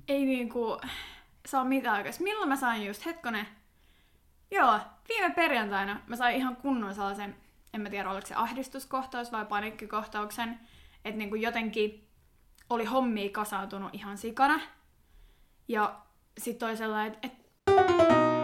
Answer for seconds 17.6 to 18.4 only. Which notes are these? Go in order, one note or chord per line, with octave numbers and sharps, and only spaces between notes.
G4
F#4
F4
E4
B2 D#4